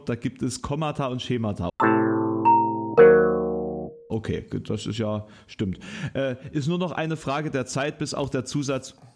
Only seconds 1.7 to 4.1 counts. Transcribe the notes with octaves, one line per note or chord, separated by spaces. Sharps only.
A2 C3 A5 E6
A#5
D#2 F#3 A#4 C5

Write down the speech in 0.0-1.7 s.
Da gibt es Kommata und Schemata.